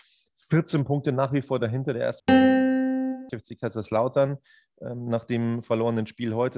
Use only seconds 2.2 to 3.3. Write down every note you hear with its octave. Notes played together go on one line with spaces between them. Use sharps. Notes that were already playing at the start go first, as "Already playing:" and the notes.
C4